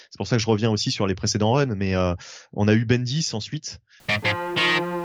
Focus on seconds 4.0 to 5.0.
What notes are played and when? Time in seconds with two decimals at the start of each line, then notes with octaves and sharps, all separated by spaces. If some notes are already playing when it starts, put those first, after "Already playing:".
4.09 G#2
4.25 G#2 F3
4.57 D#3 F3